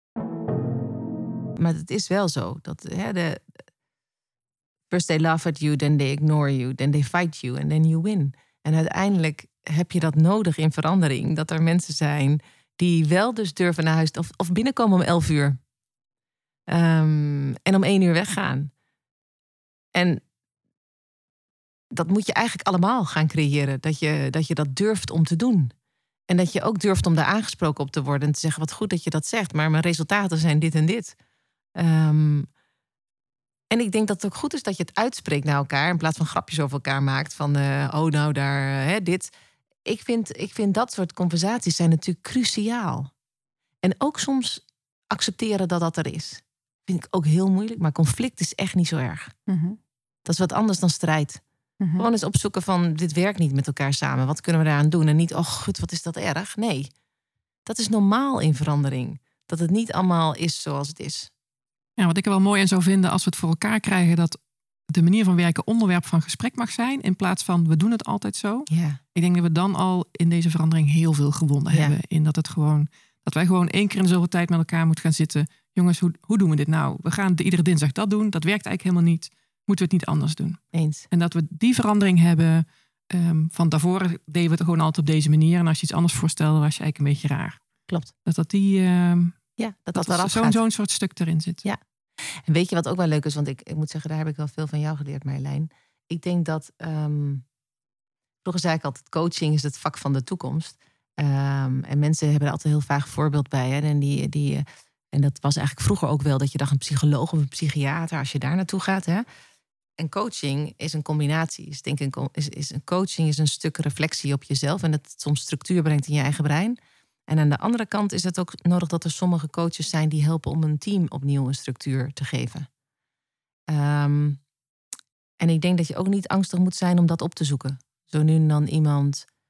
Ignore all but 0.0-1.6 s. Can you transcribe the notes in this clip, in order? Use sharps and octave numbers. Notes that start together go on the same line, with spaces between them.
E3 F#3 A3 A#3
A2 C3 F3 A3 A#3 D#4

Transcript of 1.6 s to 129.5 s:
Maar het is wel zo. Dat, hè, de, first they laugh at you, then they ignore you, then they fight you and then you win. En uiteindelijk heb je dat nodig in verandering. Dat er mensen zijn die wel dus durven naar huis of, of binnenkomen om elf uur. Ehm, en om één uur weggaan. En dat moet je eigenlijk allemaal gaan creëren. Dat je, dat je dat durft om te doen. En dat je ook durft om daar aangesproken op te worden. En te zeggen, wat goed dat je dat zegt. Maar mijn resultaten zijn dit en dit. Ehm, en ik denk dat het ook goed is dat je het uitspreekt naar elkaar. In plaats van grapjes over elkaar maakt. Van, eh, oh nou, daar, hè, dit. Ik vind, ik vind dat soort conversaties zijn natuurlijk cruciaal. En ook soms accepteren dat dat er is. Vind ik ook heel moeilijk. Maar conflict is echt niet zo erg. Dat is wat anders dan strijd. Mhm. Gewoon eens opzoeken van dit werkt niet met elkaar samen. Wat kunnen we daaraan doen? En niet, oh goed, wat is dat erg? Nee, dat is normaal in verandering. Dat het niet allemaal is zoals het is. Ja, wat ik er wel mooi aan zou vinden als we het voor elkaar krijgen dat de manier van werken onderwerp van gesprek mag zijn. In plaats van we doen het altijd zo. Ja, Ik denk dat we dan al in deze verandering heel veel gewonnen Ja. hebben. In dat het gewoon dat wij gewoon één keer in de zoveel tijd met elkaar moeten gaan zitten. Jongens, hoe, hoe doen we dit nou? We gaan de- iedere dinsdag dat doen. Dat werkt eigenlijk helemaal niet. Moeten we het niet anders doen? eens. En dat we die verandering hebben. ehm, van daarvoor deden we het gewoon altijd op deze manier. En als je iets anders voorstelde, was je eigenlijk een beetje raar. Klopt. Dat dat die ehm, Ja, dat dat, dat zo'n zo'n soort stuk erin zit. Ja. En weet je wat ook wel leuk is? Want ik, ik moet zeggen, daar heb ik wel veel van jou geleerd, Marjolein. Ik denk dat... ehm, vroeger zei ik altijd, coaching is het vak van de toekomst. En mensen hebben er altijd een heel vaag voorbeeld bij. Hè? En, die, die, eh, en dat was eigenlijk vroeger ook wel dat je dacht een psycholoog of een psychiater als je daar naartoe gaat. Hè? En coaching is een combinatie. Is, denk ik, is, is een coaching is een stuk reflectie op jezelf en dat het soms structuur brengt in je eigen brein. En aan de andere kant is het ook nodig dat er sommige coaches zijn die helpen om een team opnieuw een structuur te geven. Ehm, en ik denk dat je ook niet angstig moet zijn om dat op te zoeken. Zo nu en dan iemand.